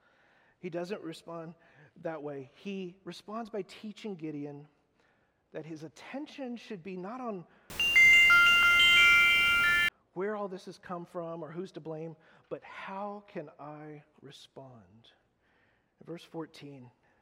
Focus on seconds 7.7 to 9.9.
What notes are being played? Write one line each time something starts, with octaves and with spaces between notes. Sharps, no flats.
F7
C7
F7
F6
F7
F6
G7
D7
G7
G7
F7
A6